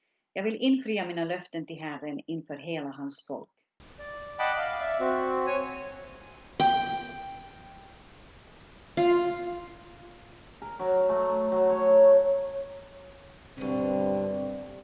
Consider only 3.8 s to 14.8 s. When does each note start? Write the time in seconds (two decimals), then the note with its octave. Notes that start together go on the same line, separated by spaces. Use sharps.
3.99 D5
4.39 D#5 F#5 G5 A5 B5 D6
4.58 F5
4.81 D5 E5
5.00 C4 F#4
5.47 C#5 G#5
6.60 G5
8.97 F4
10.62 A#4
10.80 F#3
11.09 A3
11.52 F#3
11.70 C#5
13.58 G2 B2 D3 C4